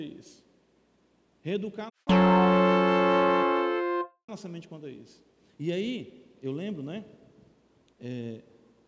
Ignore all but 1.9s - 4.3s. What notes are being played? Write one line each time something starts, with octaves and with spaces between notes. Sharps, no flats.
F#3 C#4 F4 A4 C5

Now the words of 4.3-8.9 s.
nossa mente quanto a isso. E aí, eu lembro, né? É,